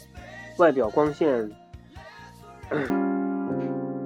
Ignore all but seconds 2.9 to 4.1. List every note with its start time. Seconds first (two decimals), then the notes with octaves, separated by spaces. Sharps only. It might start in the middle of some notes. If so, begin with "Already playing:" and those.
Already playing: G3 C#4 F4
3.47 C#3 G3 C4 F4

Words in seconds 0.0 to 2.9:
外表光线，